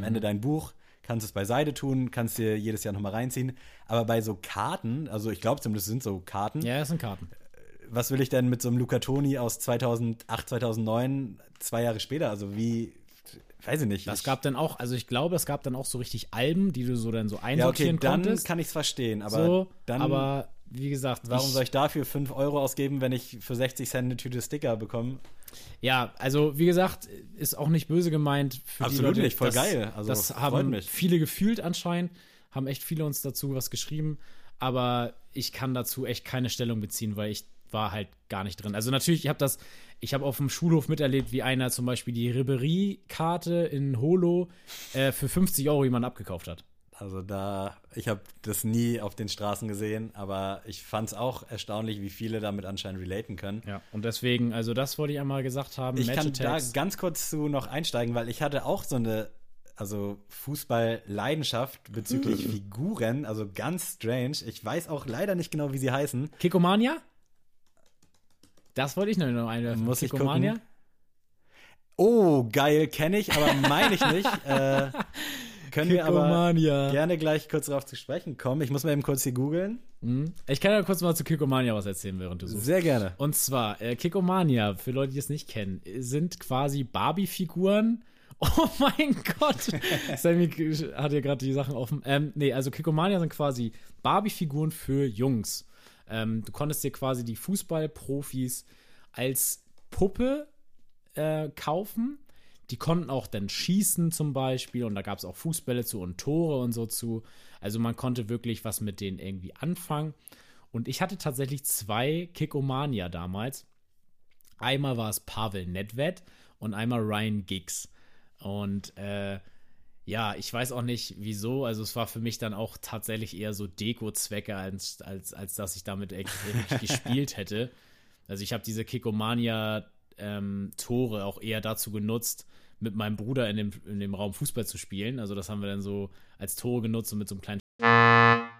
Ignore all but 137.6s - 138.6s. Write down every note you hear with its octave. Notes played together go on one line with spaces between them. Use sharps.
A#2